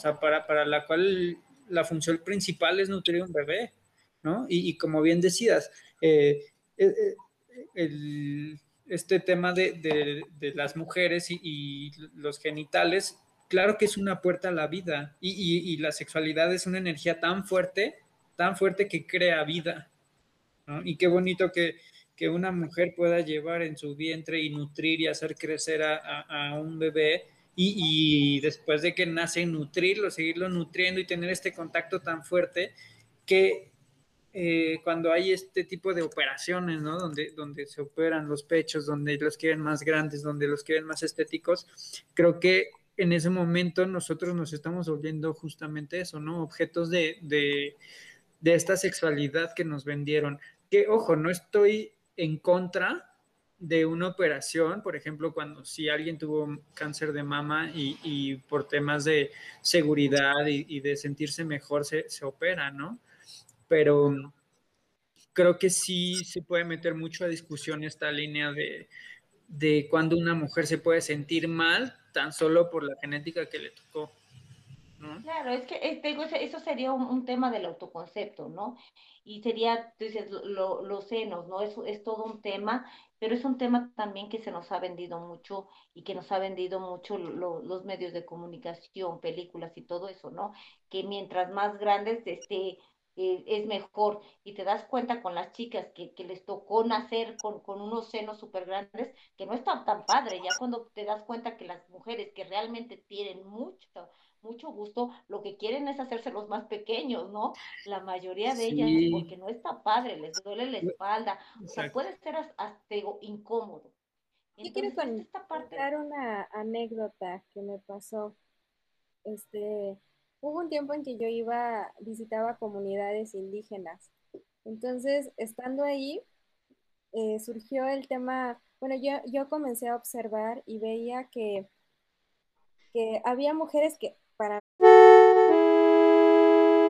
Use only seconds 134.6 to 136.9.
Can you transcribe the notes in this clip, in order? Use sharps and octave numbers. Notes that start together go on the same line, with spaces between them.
F#4 A4
A4
E4 G#4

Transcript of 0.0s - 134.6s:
sea, para, para la cual la función principal es nutrir un bebé, ¿no? Y, como bien decías, eh, eh, eh, el este tema de, las mujeres y, los genitales, claro que es una puerta a la vida y, la sexualidad es una energía tan fuerte, tan fuerte que crea vida. Y qué bonito que, una mujer pueda llevar en su vientre y nutrir y hacer crecer a, un bebé y, y, después de que nace nutrirlo, seguirlo nutriendo y tener este contacto tan fuerte que eh, cuando hay este tipo de operaciones, ¿no? Donde, donde se operan los pechos, donde los quieren más grandes, donde los quieren más estéticos, creo que en ese momento nosotros nos estamos volviendo justamente eso, ¿no? Objetos de, de, de esta sexualidad que nos vendieron. Que, ojo, no estoy en contra de una operación, por ejemplo, cuando si alguien tuvo cáncer de mama y, por temas de seguridad y, y de sentirse mejor se, se opera, ¿no? Pero creo que sí se puede meter mucho a discusión esta línea de, de cuando una mujer se puede sentir mal tan solo por la genética que le tocó. Claro, es que eh, eso sería un, tema del autoconcepto, ¿no? Y sería, tú dices, los senos, ¿no? Eso es todo un tema, pero es un tema también que se nos ha vendido mucho y que nos ha vendido mucho los medios de comunicación, películas y todo eso, ¿no? Que mientras más grandes, este, eh, es mejor. Y te das cuenta con las chicas que, les tocó nacer con, unos senos súper grandes, que no es tan, padre. Ya cuando te das cuenta que las mujeres que realmente tienen mucho, mucho gusto, lo que quieren es hacerse los más pequeños, ¿no? La mayoría de ellas, porque no está padre, les duele la espalda, o sea, puede ser hasta incómodo. Yo quiero contar una anécdota que me pasó. Este, hubo un tiempo en que yo iba, visitaba comunidades indígenas. Entonces, estando ahí, eh, surgió el tema, bueno, yo, yo comencé a observar y veía que, que había mujeres que para